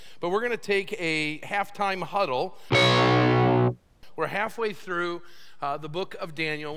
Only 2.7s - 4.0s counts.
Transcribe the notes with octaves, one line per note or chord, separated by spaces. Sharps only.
B1 C#5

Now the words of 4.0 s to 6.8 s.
We're halfway through uh, the book of Daniel.